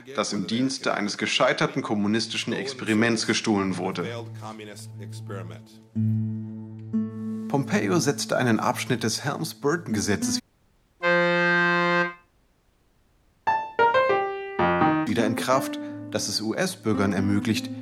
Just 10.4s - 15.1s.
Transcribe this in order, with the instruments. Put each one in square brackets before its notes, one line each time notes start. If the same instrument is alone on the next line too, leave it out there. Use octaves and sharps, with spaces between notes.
[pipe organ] F3 C5
[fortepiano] A5
A#4
C5
G4
F2
D#3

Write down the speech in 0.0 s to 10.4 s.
das im Dienste eines gescheiterten kommunistischen Experiments gestohlen wurde. Pompeo setzte einen Abschnitt des Helms-Burton-Gesetzes